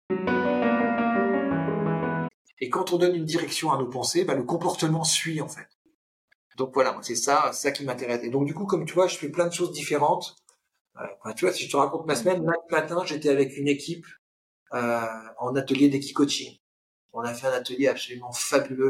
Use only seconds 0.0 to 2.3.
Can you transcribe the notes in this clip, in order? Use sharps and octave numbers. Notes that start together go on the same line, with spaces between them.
F#3
B3
D4
A#3
A#3
A#3
G3
C#4
E3
G#3
E3
B3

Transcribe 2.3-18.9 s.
Et quand on donne une direction à nos pensées, bah, le comportement suit en fait. Donc voilà, c'est ça, ça qui m'intéresse. Et donc du coup, comme tu vois, je fais plein de choses différentes. Tu vois, si je te raconte ma semaine, lundi matin, j'étais avec une équipe euh, en atelier d'équi-coaching. On a fait un atelier absolument fabuleux.